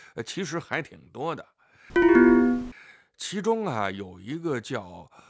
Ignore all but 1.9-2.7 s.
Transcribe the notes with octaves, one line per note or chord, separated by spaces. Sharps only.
F4
E4
G4
B3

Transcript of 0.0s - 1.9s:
呃，其实还挺多的。